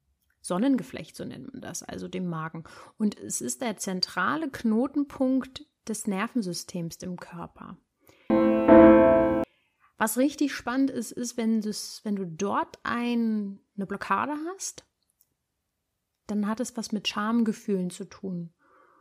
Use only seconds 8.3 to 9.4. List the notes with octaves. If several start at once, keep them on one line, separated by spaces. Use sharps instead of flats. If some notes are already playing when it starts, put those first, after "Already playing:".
Already playing: A3 C4 E4
A3 C4 E4